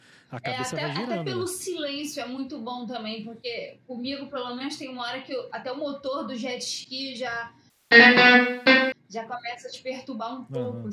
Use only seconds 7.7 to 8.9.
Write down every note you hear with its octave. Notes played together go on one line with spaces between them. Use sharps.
A#3
B3
B3
C4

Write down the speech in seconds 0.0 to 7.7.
a é, cabeça é, até, vai girando. Até pelo né? silêncio é muito bom também, porque comigo, pelo menos, tem uma hora que eu, até o motor do jet ski já,